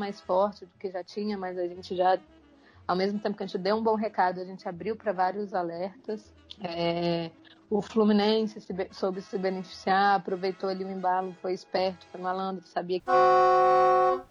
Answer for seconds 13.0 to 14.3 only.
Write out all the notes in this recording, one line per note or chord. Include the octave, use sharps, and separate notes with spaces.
C4 F#4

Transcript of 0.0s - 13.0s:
mais forte do que já tinha, mas a gente já, ao mesmo tempo que a gente deu um bom recado, a gente abriu para vários alertas. É, o Fluminense se, soube se beneficiar, aproveitou ali o embalo, foi esperto, foi malandro, sabia